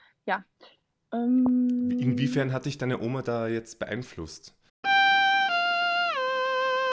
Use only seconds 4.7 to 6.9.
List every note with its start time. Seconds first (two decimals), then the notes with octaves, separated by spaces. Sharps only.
4.86 G5
5.51 F5
6.16 C5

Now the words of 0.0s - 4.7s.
Ja. Ähm, Inwiefern hat dich deine Oma da jetzt beeinflusst?